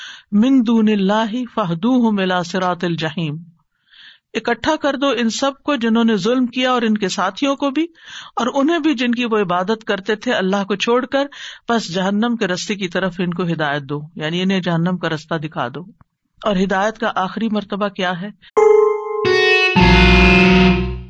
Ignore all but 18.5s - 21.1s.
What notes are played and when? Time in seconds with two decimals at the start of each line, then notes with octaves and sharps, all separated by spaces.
18.57 G#4 A4 C6
19.25 F#4
19.76 A#1 F#3 F4 A5
20.51 B1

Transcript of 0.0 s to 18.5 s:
من دون اللہ فہدو ملا سرات الجہیم اکٹھا کر دو ان سب کو جنہوں نے ظلم کیا اور ان کے ساتھیوں کو بھی، اور انہیں بھی جن کی وہ عبادت کرتے تھے اللہ کو چھوڑ کر، بس جہنم کے رستے کی طرف ان کو ہدایت دو یعنی انہیں جہنم کا رستہ دکھا دو۔ اور ہدایت کا آخری مرتبہ کیا ہے؟